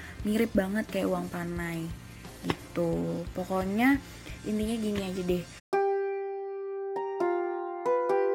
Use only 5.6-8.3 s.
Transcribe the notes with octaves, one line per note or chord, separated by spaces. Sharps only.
G4
A#5
F4
B4
G4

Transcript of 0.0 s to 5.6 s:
Mirip banget kayak uang panai. Gitu. Pokoknya intinya gini aja deh.